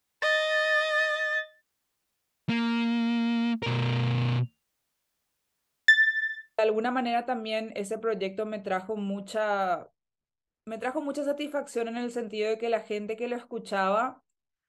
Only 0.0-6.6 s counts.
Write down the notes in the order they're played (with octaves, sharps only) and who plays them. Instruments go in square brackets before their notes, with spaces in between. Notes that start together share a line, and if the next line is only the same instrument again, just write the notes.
[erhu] D#5 [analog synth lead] A6
[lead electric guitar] A#3
B2 A#4
[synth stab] A6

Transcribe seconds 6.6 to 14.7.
alguna manera también ese proyecto me trajo mucha, me trajo mucha satisfacción en el sentido de que la gente que lo escuchaba